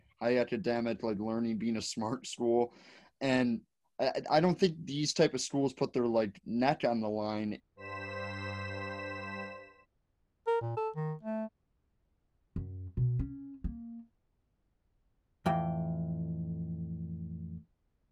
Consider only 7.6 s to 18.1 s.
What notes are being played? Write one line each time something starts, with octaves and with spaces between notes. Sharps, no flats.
G2 C5 B6 E7
A#4
A#2
A4
D#3
A3
F#2
B2
C#4
A#3
F2 A2 E3 G5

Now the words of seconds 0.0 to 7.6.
high academic, like, learning, being a smart school, and I, I don't think these type of schools put their like neck on the line